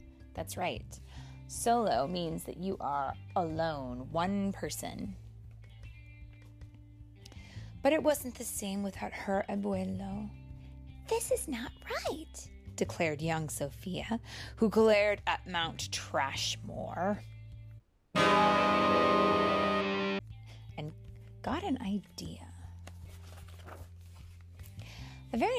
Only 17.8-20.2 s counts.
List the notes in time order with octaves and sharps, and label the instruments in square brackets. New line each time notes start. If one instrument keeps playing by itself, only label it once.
[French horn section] E2 [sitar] C3 E3 [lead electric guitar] G3 D4 [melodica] D#5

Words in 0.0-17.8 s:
That's right. Solo means that you are alone, one person. But it wasn't the same without her abuelo. This is not right, declared young Sofia, who glared at Mount Trashmore